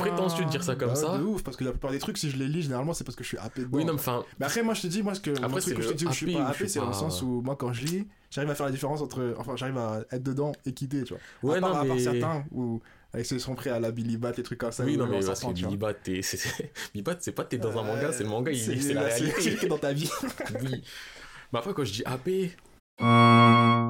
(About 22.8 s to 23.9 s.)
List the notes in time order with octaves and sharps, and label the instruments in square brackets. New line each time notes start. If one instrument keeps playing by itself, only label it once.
[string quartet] A#2 C#6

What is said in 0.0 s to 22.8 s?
prétentieux de dire ça comme Bah, ça. De ouf, parce que la plupart des trucs, si je les lis, généralement, c'est parce que je suis happé dedans. Oui, non, mais enfin, Mais après, moi, je te dis, moi, ce que, Après, truc c'est que je te dis où je suis pas happé, c'est dans le sens où, moi, quand je lis, j'arrive à faire la différence entre, enfin, j'arrive à être dedans et quitter, tu vois. ouais, à part, non, à part mais. certains où, avec ceux qui sont prêts à la Billy Bat, les trucs comme ça. Oui, non, on mais parce que. Billy Bat, c'est- c'est- c'est pas t'es dans un manga, c'est le manga, il- c'est la C'est réalité. c'est dans ta vie. Oui. Mais après, quand je dis happé,